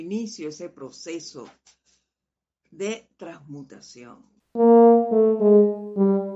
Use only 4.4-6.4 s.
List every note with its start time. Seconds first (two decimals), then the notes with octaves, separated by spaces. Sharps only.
4.56 A#3
5.12 A3
5.40 G#3
5.97 G3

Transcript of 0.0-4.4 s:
inicio ese proceso de transmutación.